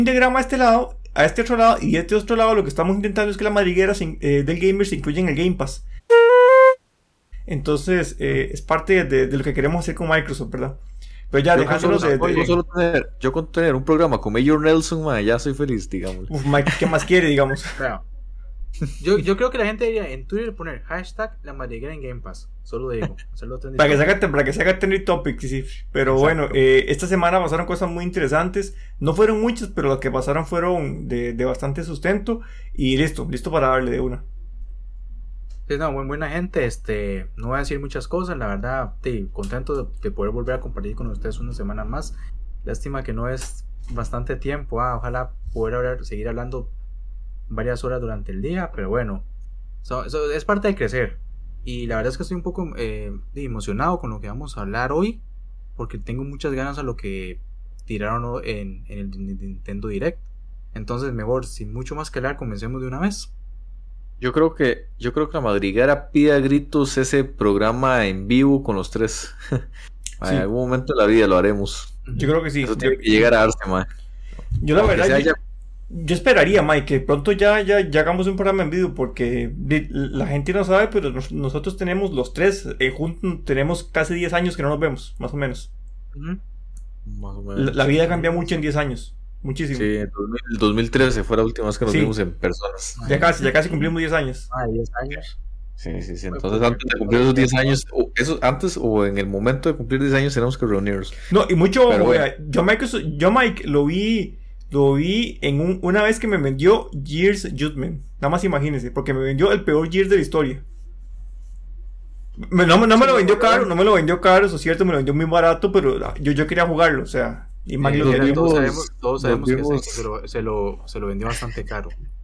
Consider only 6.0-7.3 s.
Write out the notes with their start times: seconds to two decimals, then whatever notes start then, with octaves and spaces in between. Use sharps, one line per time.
6.10 A#4
6.29 B4
6.48 C5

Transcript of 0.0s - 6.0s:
diagrama a este lado, a este otro lado, y a este otro lado lo que estamos intentando es que la madriguera eh, del gamer se incluya en el Game Pass.